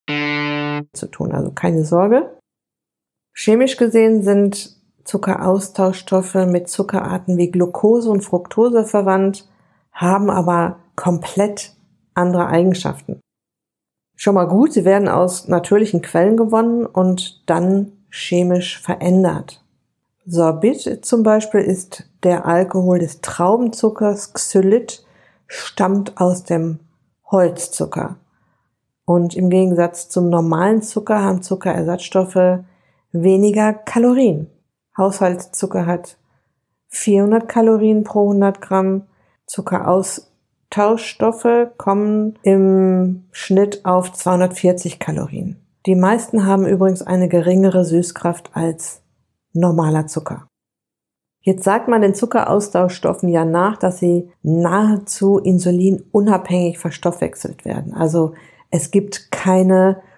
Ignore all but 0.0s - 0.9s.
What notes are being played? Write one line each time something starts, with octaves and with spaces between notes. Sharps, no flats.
D3